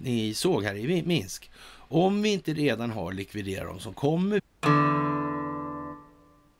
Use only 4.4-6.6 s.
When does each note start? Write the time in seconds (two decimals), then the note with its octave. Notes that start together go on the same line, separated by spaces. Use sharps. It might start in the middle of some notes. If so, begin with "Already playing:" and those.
4.63 E2 D3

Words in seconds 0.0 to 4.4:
ni såg här i Minsk. Om vi inte redan har likviderat dem så kommer